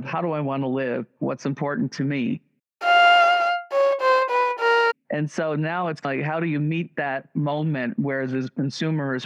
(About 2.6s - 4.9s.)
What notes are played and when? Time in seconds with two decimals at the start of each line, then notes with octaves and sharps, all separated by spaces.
2.84 F5
3.72 C#5
4.02 C5
4.31 B4
4.60 A#4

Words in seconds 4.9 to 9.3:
And so now it's like, how do you meet that moment where the consumer is